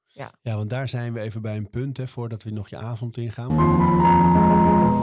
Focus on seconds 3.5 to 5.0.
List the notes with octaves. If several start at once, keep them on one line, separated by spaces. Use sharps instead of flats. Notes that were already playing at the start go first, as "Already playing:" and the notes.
Already playing: D#2
F2 C6
F3
B5
F2
F2 A#5
F3
G#3
G#3
G#3
B2